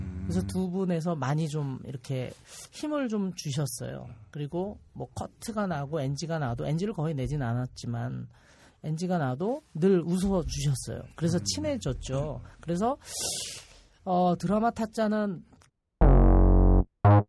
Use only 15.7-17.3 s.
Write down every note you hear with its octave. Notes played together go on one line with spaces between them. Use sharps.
F#1
G#2